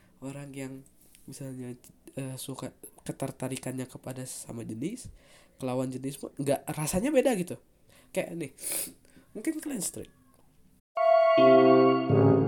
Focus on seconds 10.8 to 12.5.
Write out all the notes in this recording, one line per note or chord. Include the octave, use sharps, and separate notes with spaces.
E5 F5 C#6
C3 E4
A1 A2 D3 G#4